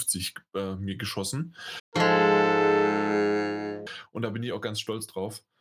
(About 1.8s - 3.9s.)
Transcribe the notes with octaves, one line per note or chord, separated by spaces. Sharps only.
G#2 F3 G#3 A4